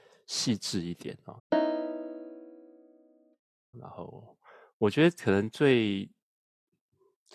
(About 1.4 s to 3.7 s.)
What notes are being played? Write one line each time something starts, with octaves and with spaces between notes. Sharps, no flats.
B3 C#4 D#4 E4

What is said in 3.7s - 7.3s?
然后我觉得可能最。